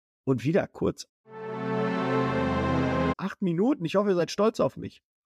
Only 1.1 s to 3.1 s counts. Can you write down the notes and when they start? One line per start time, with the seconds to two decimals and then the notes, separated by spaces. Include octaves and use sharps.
1.24 C3 F#3 A3 A4
1.69 C4 C5
2.13 E2 C3 E3 G#3
2.57 G#3 G#4